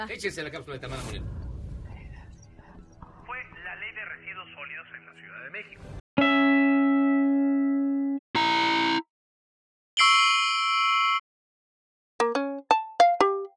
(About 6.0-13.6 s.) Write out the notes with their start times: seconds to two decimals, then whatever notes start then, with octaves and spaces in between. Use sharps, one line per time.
6.18 C#4 E5
8.35 E4 A#5
9.97 C#6 E6 C7 D7 F#7 G7
12.20 A#3
12.35 C#4
12.71 A5
13.00 F5
13.21 G4